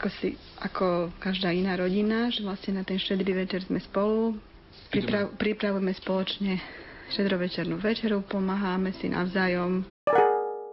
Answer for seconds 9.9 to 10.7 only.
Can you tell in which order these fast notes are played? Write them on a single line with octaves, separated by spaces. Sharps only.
D5 G#5 A#4 F#5 G#4